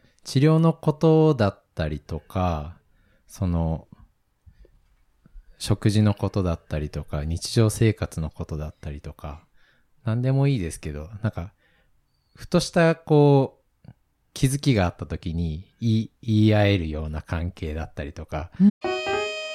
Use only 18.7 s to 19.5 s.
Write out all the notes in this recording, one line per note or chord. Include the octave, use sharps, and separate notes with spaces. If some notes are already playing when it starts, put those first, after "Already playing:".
F#4 D#5
G4
G#4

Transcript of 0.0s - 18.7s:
治療のことだったりとか、その、食事のことだったりとか、日常生活のことだったりとか、何でもいいですけど、なんか、ふとした、こう、気づきがあった時に言い言い合えるような関係だったりとか、うん、う。